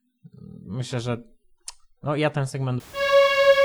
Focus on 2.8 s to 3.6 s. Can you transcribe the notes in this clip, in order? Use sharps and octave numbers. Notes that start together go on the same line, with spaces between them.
C#5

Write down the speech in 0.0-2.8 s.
Myślę, że no ja ten segment